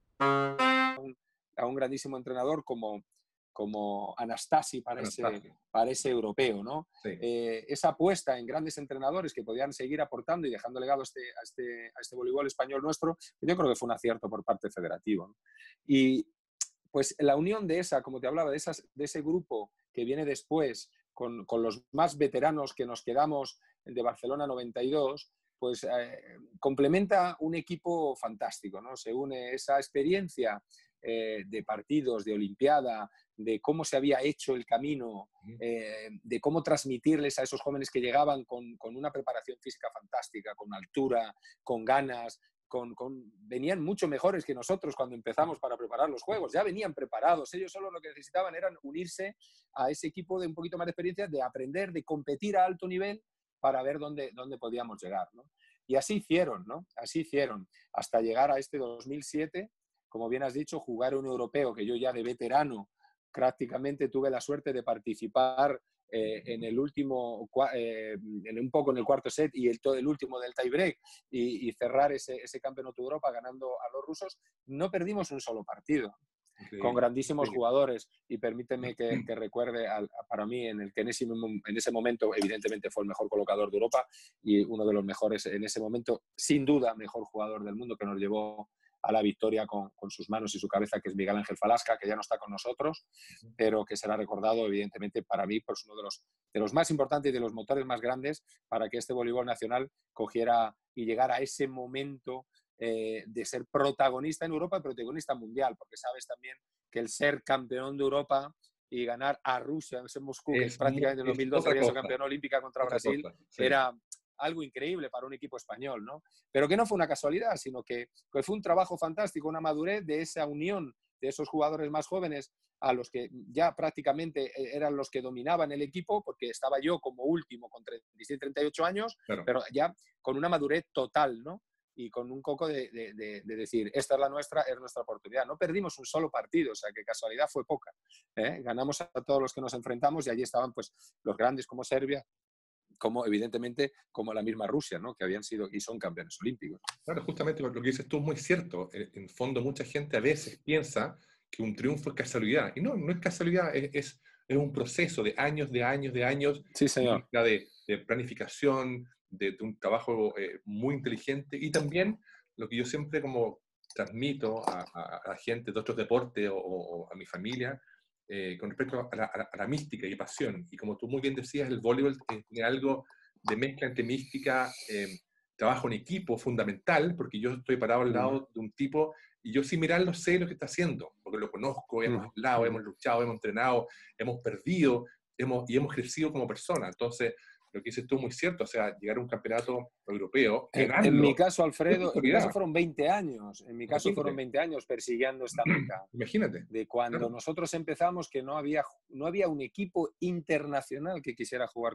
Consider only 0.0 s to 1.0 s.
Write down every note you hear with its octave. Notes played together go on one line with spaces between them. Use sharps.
C#3
C4